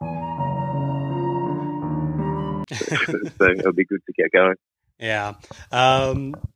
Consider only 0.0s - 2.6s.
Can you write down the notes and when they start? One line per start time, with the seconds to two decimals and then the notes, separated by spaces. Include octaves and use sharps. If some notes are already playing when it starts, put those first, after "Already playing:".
0.01 E2 G#5
0.19 A#5
0.37 F#1 A#5
0.56 A#5
0.73 C#3
1.10 F3
1.46 D3
1.82 D#2
2.18 G3 A#5
2.36 B5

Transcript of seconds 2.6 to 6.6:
so it'll be good to get going. Yeah. Um,